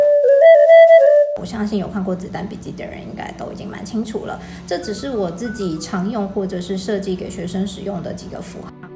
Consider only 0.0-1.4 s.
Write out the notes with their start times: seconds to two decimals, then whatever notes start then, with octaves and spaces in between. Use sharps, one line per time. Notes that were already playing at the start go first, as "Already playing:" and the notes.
Already playing: D5
0.24 B4
0.28 C#5
0.42 E5
0.55 D5
0.68 E5
0.87 E5
1.00 C#5
1.06 D5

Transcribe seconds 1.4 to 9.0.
我相信有看过子弹笔记的人，应该都已经蛮清楚了。这只是我自己常用或者是设计给学生使用的几个符号，